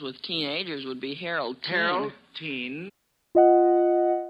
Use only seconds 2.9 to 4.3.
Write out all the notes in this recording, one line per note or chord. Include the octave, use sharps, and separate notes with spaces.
F4 D#5 F#5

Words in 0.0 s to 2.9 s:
with teenagers would be Harold Teen. Harold Teen.